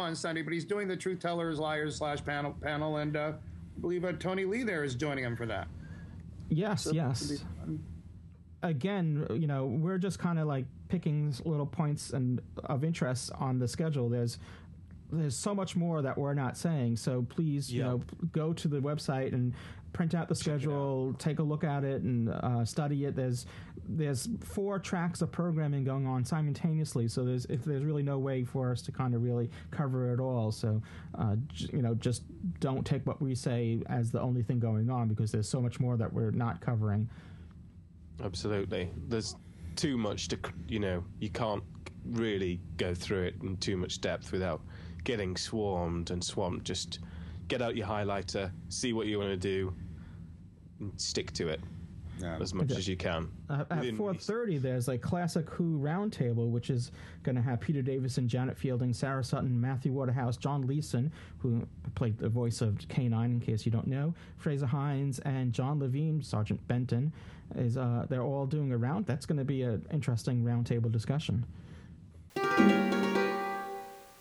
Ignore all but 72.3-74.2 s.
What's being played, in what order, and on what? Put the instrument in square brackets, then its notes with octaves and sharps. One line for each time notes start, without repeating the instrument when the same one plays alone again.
[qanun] G4
A#4
B4
[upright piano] G3 A#3 E4 [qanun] A#4 C#5
[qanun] A#4 C#5
A#4 C#5
A#4 C#5
G4 B4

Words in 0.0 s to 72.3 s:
on Sunday, but he's doing the Truth Tellers, Liars slash panel, panel, and uh, I believe uh, Tony Lee there is joining him for that. Yes, yes. Again, you know, we're just kind of like picking little points and of interest on the schedule. There's there's so much more that we're not saying. So please, you know, go to the website and print out the schedule, take a look at it, and uh, study it. There's there's four tracks of programming going on simultaneously. So there's if there's really no way for us to kind of really cover it all. So uh, j- you know, just don't take what we say as the only thing going on because there's so much more that we're not covering. Absolutely. There's too much to, you know, you can't really go through it in too much depth without getting swarmed and swamped. Just get out your highlighter, see what you want to do, and stick to it as much Okay. as you can. Uh, at four thirty, there's a classic Who roundtable, which is going to have Peter Davison, Janet Fielding, Sarah Sutton, Matthew Waterhouse, John Leeson, who played the voice of K9, in case you don't know, Frazer Hines, and John Levene, Sergeant Benton. Is uh, they're all doing a round? That's going to be an interesting roundtable discussion.